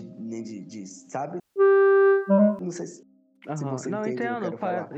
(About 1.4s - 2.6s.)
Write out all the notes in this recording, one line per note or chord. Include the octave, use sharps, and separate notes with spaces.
G4
G3
G#3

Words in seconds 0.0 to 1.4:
Nem de, de- sabe?